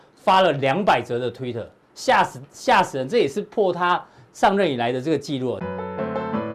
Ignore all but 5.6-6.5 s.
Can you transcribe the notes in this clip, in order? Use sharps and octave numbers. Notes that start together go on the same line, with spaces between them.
F#2 B4
A4
D3 A3 C4
A4 C5
A2 B4 D5